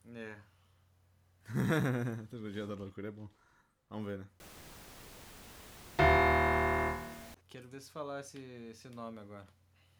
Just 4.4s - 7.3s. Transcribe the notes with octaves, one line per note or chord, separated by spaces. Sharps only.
D#1